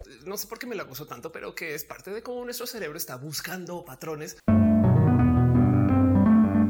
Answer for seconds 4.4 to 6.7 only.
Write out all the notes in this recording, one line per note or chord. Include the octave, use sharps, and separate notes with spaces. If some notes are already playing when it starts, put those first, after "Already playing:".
G2 A3
G2
B2 F#3
D#3
B2
B3
E2 B3
B2
G2 B3
G2
G2 C4
G2
G3
G2 A3
G2
A3